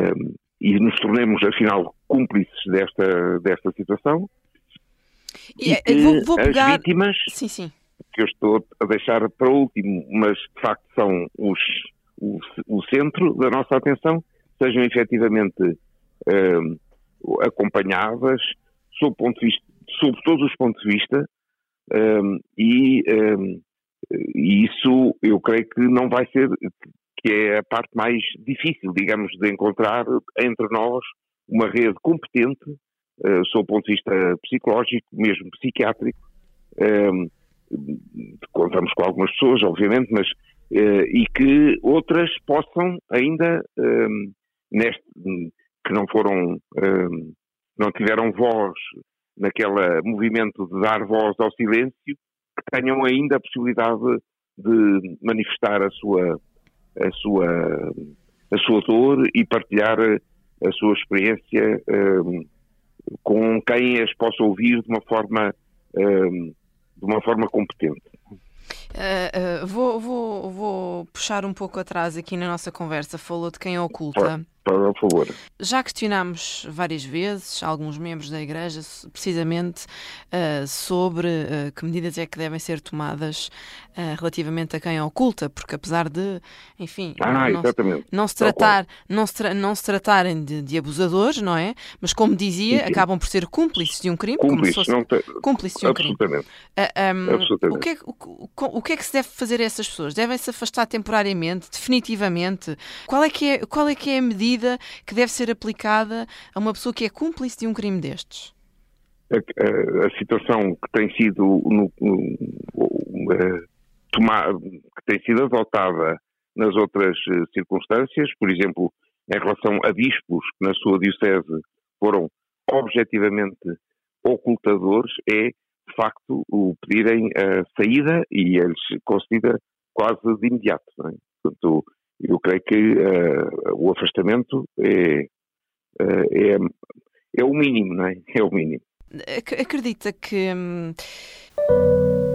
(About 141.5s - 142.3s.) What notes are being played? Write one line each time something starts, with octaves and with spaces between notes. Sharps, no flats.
D5
G1 F2 D3 F#3 B3 B4 C#5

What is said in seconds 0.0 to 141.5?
e nos tornemos, afinal, cúmplices desta, desta situação e, e é, vou, vou pegar... as vítimas, sim, sim. que eu estou a deixar para último, mas de facto são os, o, o centro da nossa atenção, sejam efetivamente uh, acompanhadas sob, ponto de vista, sob todos os pontos de vista um, e, um, e isso eu creio que não vai ser, que é a parte mais difícil, digamos, de encontrar entre nós uma rede competente uh, sob o ponto de vista psicológico, mesmo psiquiátrico. Um, ehm, contamos com algumas pessoas, obviamente, mas uh, e que outras possam ainda um, ehm, neste que não foram um, ehm, não tiveram voz naquele movimento de dar voz ao silêncio, que tenham ainda a possibilidade de manifestar a sua a sua a sua dor e partilhar a sua experiência um, com quem as possa ouvir de uma forma, um, de uma forma competente. Uh, uh, vou, vou, vou puxar um pouco atrás aqui na nossa conversa. Falou de quem oculta. Para o favor. Já questionámos várias vezes alguns membros da Igreja, precisamente uh, sobre uh, que medidas é que devem ser tomadas uh, relativamente a quem oculta, porque apesar de, enfim, ah, não, não, se tratar, não se, tra não se tratarem de, de, abusadores, não é? Mas como dizia, sim, sim. acabam por ser cúmplices de um crime, cúmplices, como se fosse cúmplices de um absolutamente. crime. Um, absolutamente. O que, é, o, o que é que se deve fazer a essas pessoas? Devem se afastar temporariamente, definitivamente? Qual é que é, qual é que é a medida que deve ser aplicada a uma pessoa que é cúmplice de um crime destes? A, a, a situação que tem sido no, no, tomar, que tem sido adotada nas outras eh, circunstâncias, por exemplo, em relação a bispos que na sua diocese foram objetivamente ocultadores, é de facto o pedirem a saída e eles concedida quase de imediato. É? Portanto, eu creio que uh, o afastamento é, uh, é, é o mínimo, não é? É o mínimo. Acredita que hum,